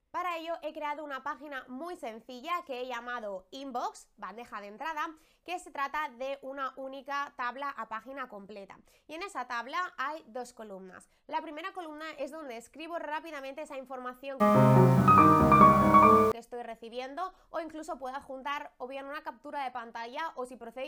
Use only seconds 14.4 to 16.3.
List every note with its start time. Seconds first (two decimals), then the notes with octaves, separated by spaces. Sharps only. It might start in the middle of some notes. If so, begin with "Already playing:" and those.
Already playing: G#3 D6
14.55 C3
14.76 F#3
14.97 G2
15.08 D#6
15.18 D#3 D6
15.40 C#2
15.52 D6
15.60 G3 C#6
15.81 G#2
15.94 C#6
16.03 A3 D6